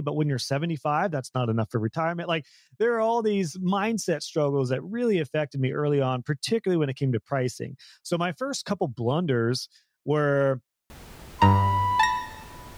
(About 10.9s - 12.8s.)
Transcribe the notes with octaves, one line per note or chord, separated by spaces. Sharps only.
G2 A#5 B5
A5 A#6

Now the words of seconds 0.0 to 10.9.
But when you're 75, that's not enough for retirement. Like there are all these mindset struggles that really affected me early on, particularly when it came to pricing. So my first couple blunders were,